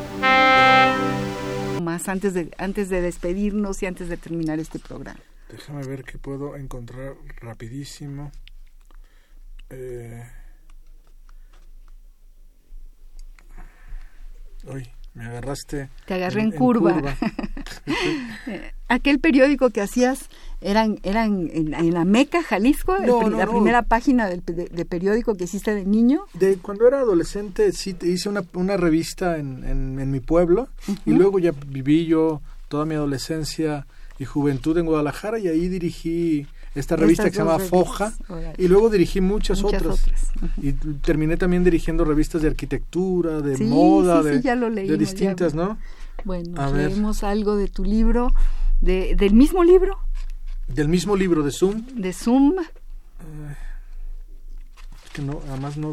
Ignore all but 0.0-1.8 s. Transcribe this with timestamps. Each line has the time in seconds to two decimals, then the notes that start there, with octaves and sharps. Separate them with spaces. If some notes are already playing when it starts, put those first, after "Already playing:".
Already playing: B2 G3 D4
0.22 C4
0.56 C3 G3 D4 G4 B4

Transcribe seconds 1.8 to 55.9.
más antes de, antes de despedirnos y antes de terminar este programa. Déjame ver qué puedo encontrar rapidísimo. Eh... Uy, me agarraste. Te agarré en, curva. Aquel periódico que hacías eran eran en, la Meca, Jalisco, la primera página del, de, periódico que hiciste de niño. De cuando era adolescente sí hice una, una revista en, en, mi pueblo y luego ya viví yo toda mi adolescencia y juventud en Guadalajara y ahí dirigí esta revista que se llama Foja y luego dirigí muchas, otras, y terminé también dirigiendo revistas de arquitectura de moda de, de, distintas no bueno leemos algo de tu libro de, del mismo libro. Del mismo libro de Zoom. De Zoom. Que no además no